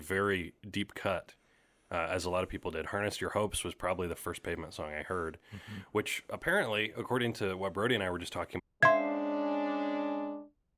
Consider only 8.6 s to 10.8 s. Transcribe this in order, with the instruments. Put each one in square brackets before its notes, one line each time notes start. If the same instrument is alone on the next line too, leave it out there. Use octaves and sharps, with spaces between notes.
[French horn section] G#3 C#4 D4 [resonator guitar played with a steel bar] C5 E5 F5 [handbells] C6 G#6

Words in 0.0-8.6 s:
very deep cut, uh, as a lot of people did. Harness Your Hopes was probably the first pavement song I heard, which apparently, according to what Brody and I were just talking